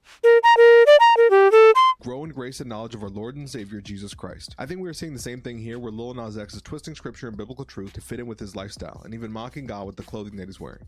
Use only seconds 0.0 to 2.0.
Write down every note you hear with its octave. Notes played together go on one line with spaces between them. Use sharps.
A#4
A#5
A#4
D5
A#5
A#4
G4
A4
C6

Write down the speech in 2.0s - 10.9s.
grow in grace and knowledge of our Lord and Savior Jesus Christ. I think we are seeing the same thing here where Lil Nas X is twisting scripture and biblical truth to fit in with his lifestyle, and even mocking God with the clothing that he's wearing.